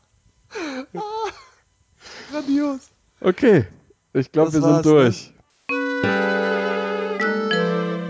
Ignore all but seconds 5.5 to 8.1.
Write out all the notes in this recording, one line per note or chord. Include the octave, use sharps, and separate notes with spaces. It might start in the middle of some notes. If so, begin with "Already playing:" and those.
C#4 B4
G3 G#4 A4 F5
G#3 A#3 D#4 A4 E6 F#6
F3 E4 B4 C5 D5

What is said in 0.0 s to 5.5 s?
Grandios. Okay. Ich glaube, wir sind durch.